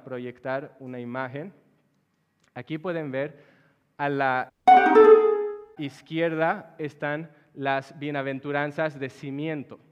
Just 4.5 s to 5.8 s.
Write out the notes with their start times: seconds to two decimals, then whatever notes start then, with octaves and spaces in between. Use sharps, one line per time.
4.67 F#5
4.77 G4
4.86 D#4
4.95 A4
5.04 G#4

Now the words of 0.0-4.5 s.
proyectar una imagen. Aquí pueden ver, a la